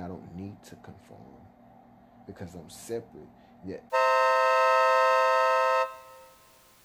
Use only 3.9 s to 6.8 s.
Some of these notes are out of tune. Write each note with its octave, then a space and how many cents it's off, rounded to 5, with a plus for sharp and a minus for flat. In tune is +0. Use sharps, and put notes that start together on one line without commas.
C5 +0 E5 -35 A#5 -25